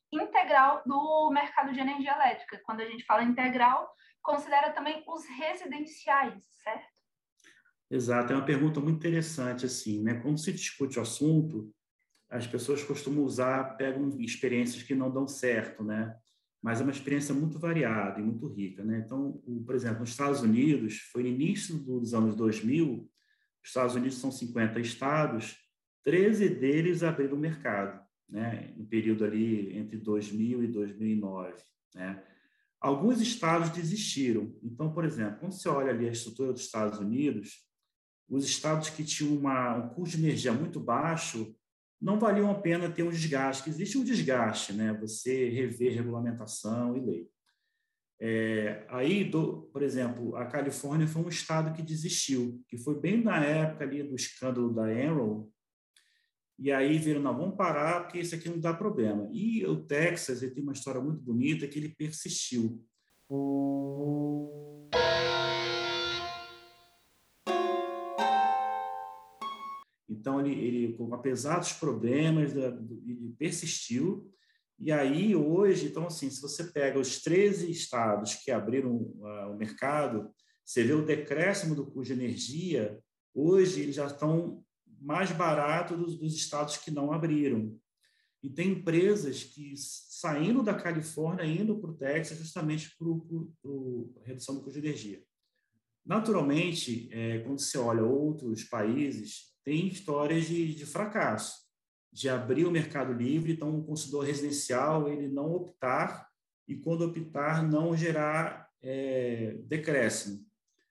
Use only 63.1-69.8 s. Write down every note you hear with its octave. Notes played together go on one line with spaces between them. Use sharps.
C#3
D3
F4 A#4 B4 E5 G#5
F4 F#4 C#5
A4 C5 G5 A#5
C#6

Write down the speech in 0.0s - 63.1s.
integral do mercado de energia elétrica. Quando a gente fala integral, considera também os residenciais, certo? Exato, é uma pergunta muito interessante, assim, né? Quando se discute o assunto, as pessoas costumam usar, pegam experiências que não dão certo, né? Mas é uma experiência muito variada e muito rica, né? Então, por exemplo, nos Estados Unidos, foi no início dos anos 2000, os Estados Unidos são 50 estados, 13 deles abriram o mercado, né? No período ali entre 2000 e 2009, né? Alguns estados desistiram. Então, por exemplo, quando você olha ali a estrutura dos Estados Unidos, os estados que tinham uma, um custo de energia muito baixo não valiam a pena ter um desgaste, existe um desgaste, né? Você rever regulamentação e lei. É, aí, do, por exemplo, a Califórnia foi um estado que desistiu, que foi bem na época ali do escândalo da Enron, e aí viram, não, vamos parar, porque isso aqui não dá problema. E o Texas ele tem uma história muito bonita que ele persistiu.